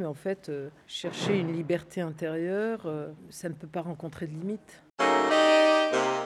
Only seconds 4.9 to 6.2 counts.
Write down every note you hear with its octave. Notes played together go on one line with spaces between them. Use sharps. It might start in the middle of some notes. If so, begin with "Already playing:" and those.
C#3 F#3 A3 A#3 C#4 D#4
D#4 G4 D5 D#5
C3 A#3